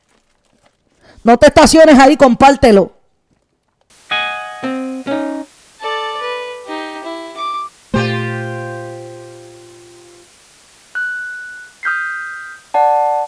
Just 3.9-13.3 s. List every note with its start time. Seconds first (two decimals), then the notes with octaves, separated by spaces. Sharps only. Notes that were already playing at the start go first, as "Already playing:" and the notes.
4.11 D#5 F#5 G#5
4.64 C4
5.07 C#4 D#4
5.80 A4 D5
6.21 B4
6.66 D#4 G4
7.04 E4
7.37 D6
7.94 A#2 A3 F4 G4 C5
10.95 F#6
11.83 D#6 F6 G6 B6 C7
12.74 D5 F#5 A5